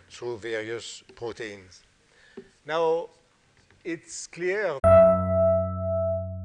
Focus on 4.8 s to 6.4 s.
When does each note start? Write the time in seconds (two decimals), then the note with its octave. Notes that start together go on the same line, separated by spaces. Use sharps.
4.84 F#2 E5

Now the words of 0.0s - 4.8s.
through various proteins. Now, it's clear